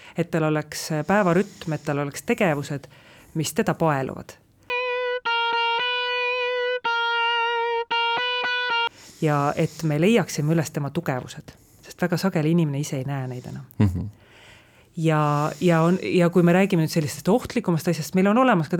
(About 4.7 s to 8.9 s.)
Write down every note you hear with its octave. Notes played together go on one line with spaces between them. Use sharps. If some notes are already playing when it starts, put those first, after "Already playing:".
Already playing: B4
A#4
A#4
B4
A#4
A#4
B4
B4
A#4